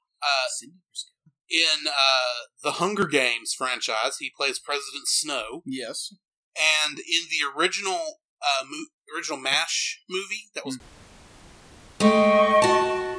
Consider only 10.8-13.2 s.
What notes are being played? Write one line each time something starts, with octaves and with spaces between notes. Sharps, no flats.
G#3 A3 D#5 G5 C#6
F#4 A5